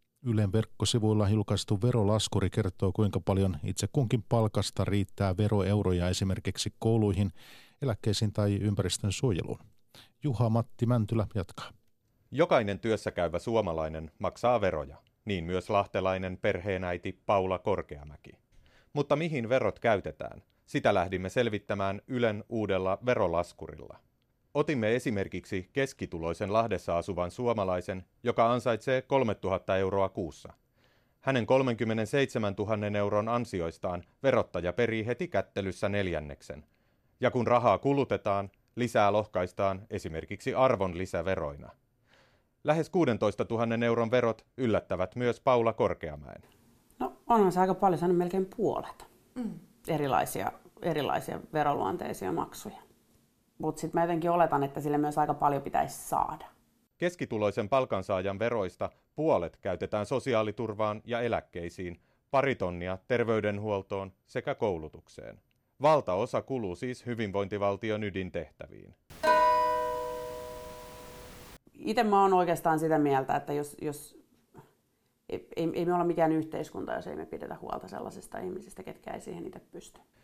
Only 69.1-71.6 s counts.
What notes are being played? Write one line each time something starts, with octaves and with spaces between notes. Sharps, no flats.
D#4 B4